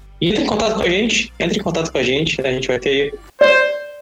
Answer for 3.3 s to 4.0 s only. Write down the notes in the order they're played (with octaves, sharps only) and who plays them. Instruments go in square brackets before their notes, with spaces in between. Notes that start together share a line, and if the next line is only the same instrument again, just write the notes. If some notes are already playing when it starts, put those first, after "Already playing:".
[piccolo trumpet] C5 [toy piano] D5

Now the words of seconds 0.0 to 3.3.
E entre em contato com a gente, entre em contato com a gente, né, a gente vai ter